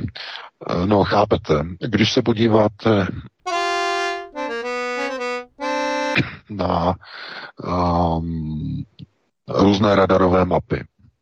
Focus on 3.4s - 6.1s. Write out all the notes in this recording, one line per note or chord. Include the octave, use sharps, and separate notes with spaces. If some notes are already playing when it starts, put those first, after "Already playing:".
F#4
F4 G4
C4 D4
A#3
B3
C#4
C4
B3
C4 D4